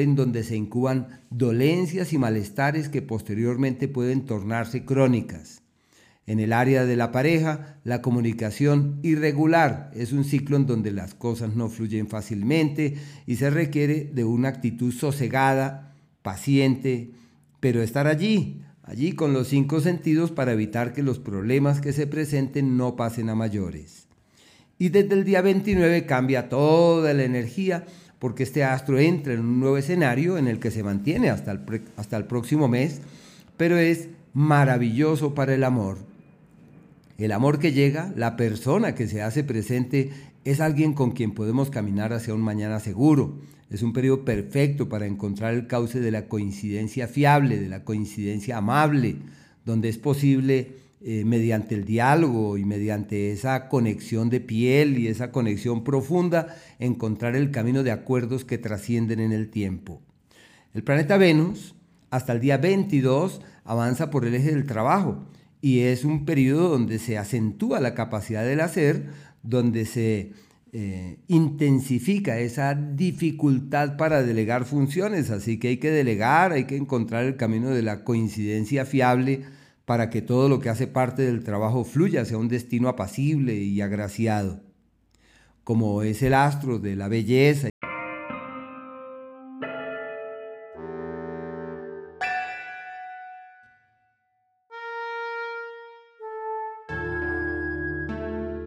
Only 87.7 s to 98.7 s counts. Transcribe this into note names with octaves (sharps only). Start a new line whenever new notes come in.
D#4 C5 D5 F5
C4 D#6
A4 D5 E5 G#5 F6
E2 G4 A4
F#5 G#6 A6 B6 D7 E7
A#4
A4
D#2 A2 F4 A4 F5 G#6
D3
A3 F4 A4 E5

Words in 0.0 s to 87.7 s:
en donde se incuban dolencias y malestares que posteriormente pueden tornarse crónicas. En el área de la pareja, la comunicación irregular es un ciclo en donde las cosas no fluyen fácilmente y se requiere de una actitud sosegada paciente, pero estar allí, allí con los cinco sentidos para evitar que los problemas que se presenten no pasen a mayores. Y desde el día 29 cambia toda la energía porque este astro entra en un nuevo escenario en el que se mantiene hasta el, hasta el próximo mes, pero es maravilloso para el amor. El amor que llega, la persona que se hace presente, es alguien con quien podemos caminar hacia un mañana seguro, es un periodo perfecto para encontrar el cauce de la coincidencia fiable, de la coincidencia amable, donde es posible eh, mediante el diálogo y mediante esa conexión de piel y esa conexión profunda encontrar el camino de acuerdos que trascienden en el tiempo. El planeta Venus hasta el día 22 avanza por el eje del trabajo y es un periodo donde se acentúa la capacidad del hacer, donde se eh, intensifica esa dificultad para delegar funciones, así que hay que delegar, hay que encontrar el camino de la coincidencia fiable para que todo lo que hace parte del trabajo fluya hacia un destino apacible y agraciado. Como es el astro de la belleza